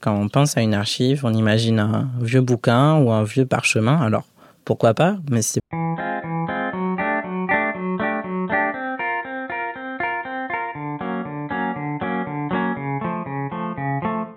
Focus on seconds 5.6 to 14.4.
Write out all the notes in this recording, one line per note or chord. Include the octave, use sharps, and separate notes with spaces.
E3
G#3 C4 F4
E3
G#3 C4 F4
F#3
A3 D4 G4
F#3
A3 D4 G4
F#3
A3 D4 G4
F#3
A3 D4 G4
C4
F4 A#4
C4
F4 A#4
C4
F4 A#4
C4
F4 A#4
D3
F#3 A#3 C#4
D3
F#3 A#3 C#4
D3
F#3 A#3 C#4
D3
F#3 A#3 C#4
C#3
F3 A3
C#3
F3 A3
C#3
F3 A3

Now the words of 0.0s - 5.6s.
quand on pense à une archive, on imagine un vieux bouquin ou un vieux parchemin. Alors, pourquoi pas? Mais c'est